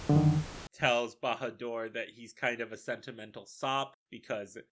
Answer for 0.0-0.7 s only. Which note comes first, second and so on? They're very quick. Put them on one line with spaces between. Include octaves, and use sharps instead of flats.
D3 F#2 D#3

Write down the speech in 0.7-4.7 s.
tells Bahadur that he's kind of a sentimental sop because